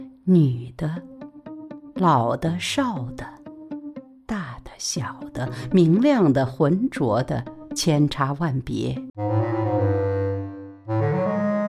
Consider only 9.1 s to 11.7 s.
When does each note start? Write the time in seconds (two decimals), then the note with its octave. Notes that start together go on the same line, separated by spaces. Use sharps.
9.17 G#2
9.29 A2
9.41 A#2
9.53 A2
9.65 G#2
9.78 G2
10.88 A2
11.01 D3
11.13 F#3
11.26 G#3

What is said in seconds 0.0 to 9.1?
女的，老的，少的，大的，小的，明亮的，浑浊的，千差万别，